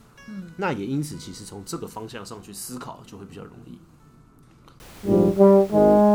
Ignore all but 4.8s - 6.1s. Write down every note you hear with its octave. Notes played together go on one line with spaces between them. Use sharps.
A#1 G#2 F3 G3
G3
G#1 G#2 D#3 G#3